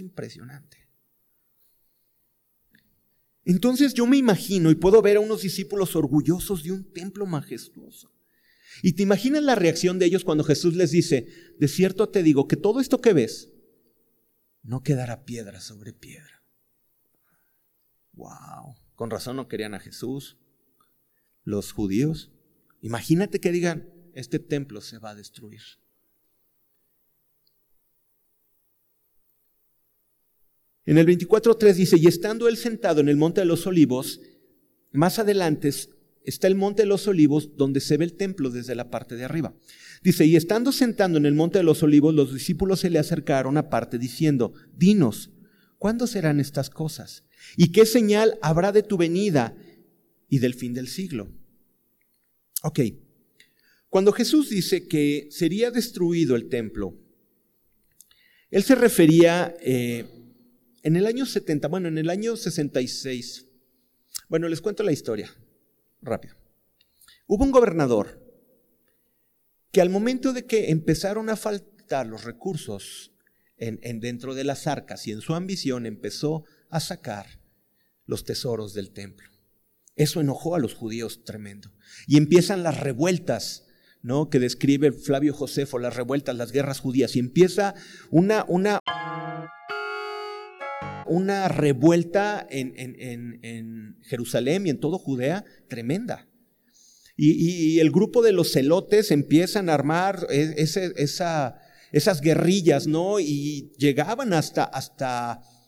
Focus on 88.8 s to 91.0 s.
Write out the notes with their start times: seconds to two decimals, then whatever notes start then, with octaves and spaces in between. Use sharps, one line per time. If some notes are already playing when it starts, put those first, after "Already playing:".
88.88 D#3 E3 F5 G#5 C6 D6 G#6
89.70 F#4 G#4 F6
90.61 C#5 E5 F5 G#5
90.82 G1 C#6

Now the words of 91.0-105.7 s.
una revuelta en, en, en, Jerusalén y en todo Judea tremenda. Y, el grupo de los celotes empiezan a armar e, esas guerrillas, ¿no? Y llegaban hasta,